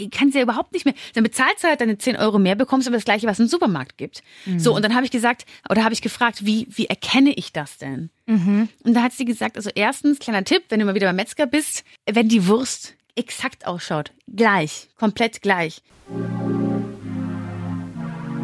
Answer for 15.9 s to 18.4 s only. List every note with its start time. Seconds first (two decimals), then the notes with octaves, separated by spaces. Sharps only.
16.03 A#2 F3 G#3 C#4 G4
16.96 G#2 F3 C4
17.89 C#3 E3 A#3